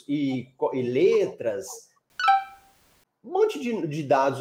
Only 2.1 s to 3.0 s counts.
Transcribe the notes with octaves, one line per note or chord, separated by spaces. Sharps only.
G5 E6 F#6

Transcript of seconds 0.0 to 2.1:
e, e letras,